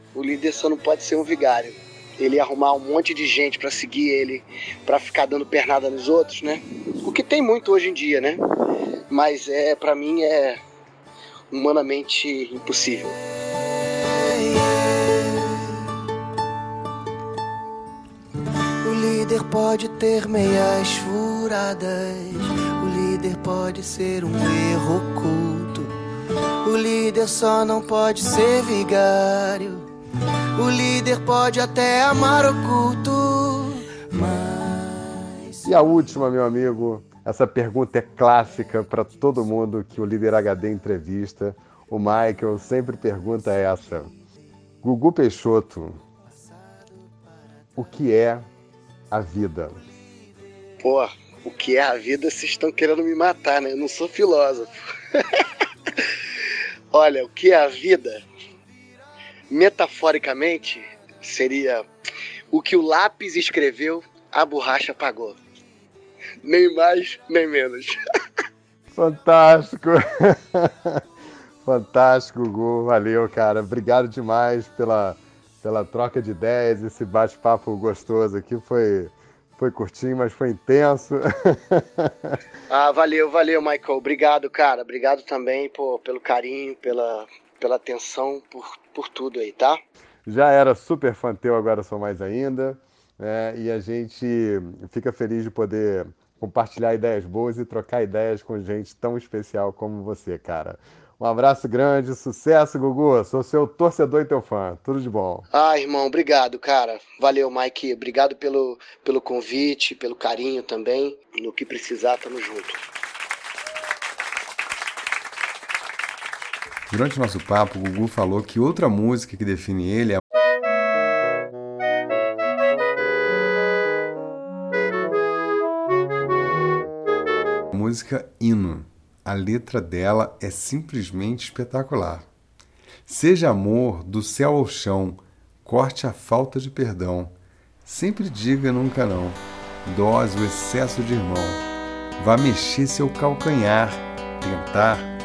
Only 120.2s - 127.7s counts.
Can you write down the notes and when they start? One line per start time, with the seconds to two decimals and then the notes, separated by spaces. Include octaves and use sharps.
120.34 B3 B4 D#5
120.63 A3 C#5 E5
120.92 D#3
121.22 B2
121.51 B2
121.80 D#4 D#5 F#5
122.10 A2 C#5 E5
122.39 B3 C#5 E5
122.58 C#5 E5
122.69 C#3
122.78 B4 D#5
122.97 D#2 G#4 B4
123.27 F#3
123.55 G#3
123.85 D#3
124.15 C#4
124.43 F#3
124.72 A2 G#4 B4
124.92 F#4 A4
125.01 E3
125.12 G#4
125.31 E4
125.60 E4
125.89 C#3 F#4
126.09 G#4
126.19 E2
126.29 F#4
126.48 D#3
126.78 D#3
127.06 D#2 G#4
127.26 F#4 A4
127.35 G#3
127.45 G#4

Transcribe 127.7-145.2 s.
música Hino. A letra dela é simplesmente espetacular. Seja amor do céu ao chão, corte a falta de perdão. Sempre diga nunca não. Dose o excesso de irmão. Vá mexer seu calcanhar. Tentar